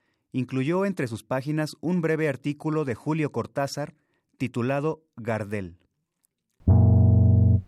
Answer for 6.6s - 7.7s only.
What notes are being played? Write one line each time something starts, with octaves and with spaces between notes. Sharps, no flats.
F#2 A#2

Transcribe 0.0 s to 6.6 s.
incluyó entre sus páginas un breve artículo de Julio Cortázar titulado Gardel.